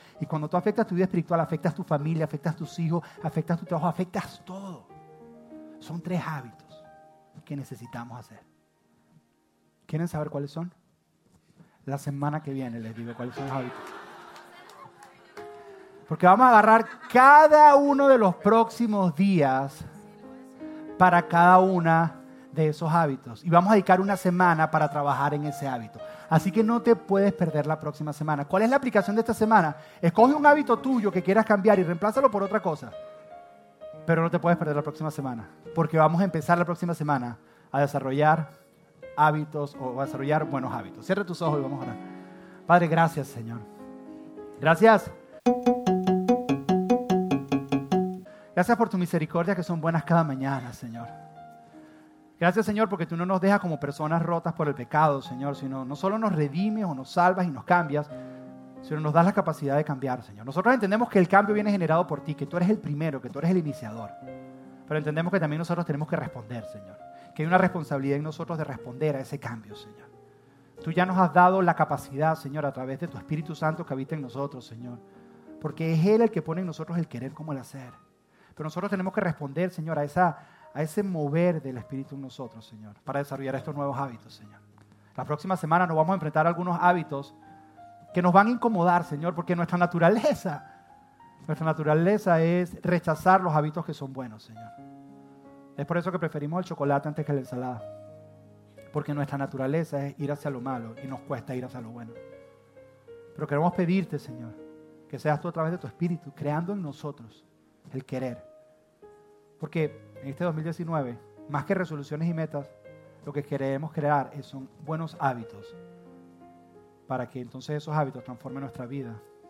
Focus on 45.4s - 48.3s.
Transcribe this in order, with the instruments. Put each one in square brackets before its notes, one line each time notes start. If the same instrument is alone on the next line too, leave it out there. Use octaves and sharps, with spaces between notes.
[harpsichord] B3
B3
F#3
F#3
B3
C#3
F#3
B3
F#3
C#3
C#3
C#3
F#3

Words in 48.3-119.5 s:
Gracias por tu misericordia que son buenas cada mañana, Señor. Gracias, Señor, porque tú no nos dejas como personas rotas por el pecado, Señor, sino no solo nos redimes o nos salvas y nos cambias, sino nos das la capacidad de cambiar, Señor. Nosotros entendemos que el cambio viene generado por ti, que tú eres el primero, que tú eres el iniciador. Pero entendemos que también nosotros tenemos que responder, Señor. Que hay una responsabilidad en nosotros de responder a ese cambio, Señor. Tú ya nos has dado la capacidad, Señor, a través de tu Espíritu Santo que habita en nosotros, Señor. Porque es Él el que pone en nosotros el querer como el hacer. Pero nosotros tenemos que responder, Señor, a, esa, a ese mover del Espíritu en nosotros, Señor, para desarrollar estos nuevos hábitos, Señor. La próxima semana nos vamos a enfrentar a algunos hábitos que nos van a incomodar, Señor, porque nuestra naturaleza, nuestra naturaleza es rechazar los hábitos que son buenos, Señor. Es por eso que preferimos el chocolate antes que la ensalada. Porque nuestra naturaleza es ir hacia lo malo y nos cuesta ir hacia lo bueno. Pero queremos pedirte, Señor, que seas tú a través de tu Espíritu, creando en nosotros el querer. Porque en este 2019, más que resoluciones y metas, lo que queremos crear son buenos hábitos para que entonces esos hábitos transformen nuestra vida